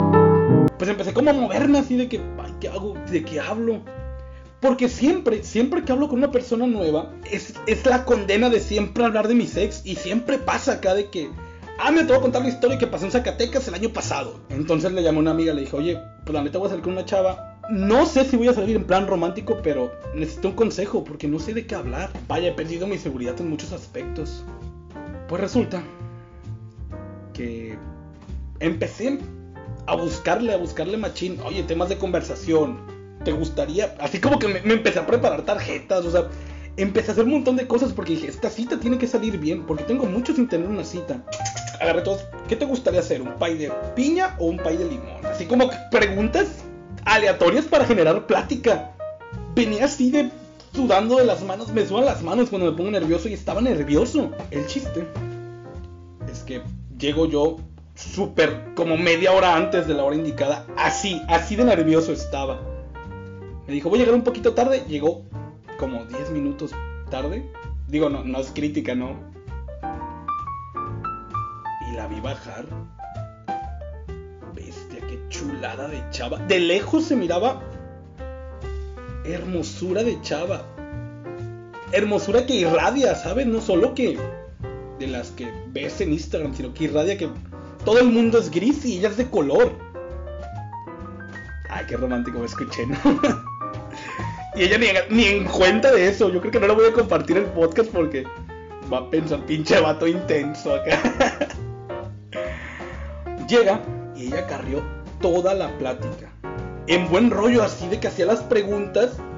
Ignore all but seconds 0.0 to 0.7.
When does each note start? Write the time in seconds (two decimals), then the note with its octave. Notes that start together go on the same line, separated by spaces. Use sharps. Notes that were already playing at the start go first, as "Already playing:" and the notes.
Already playing: G2 E3
0.13 A4
0.48 C3 D#3